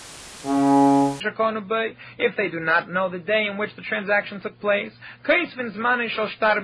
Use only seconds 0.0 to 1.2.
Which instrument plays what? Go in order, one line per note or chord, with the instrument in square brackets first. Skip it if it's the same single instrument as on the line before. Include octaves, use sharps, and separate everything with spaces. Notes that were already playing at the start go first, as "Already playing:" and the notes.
[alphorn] C#3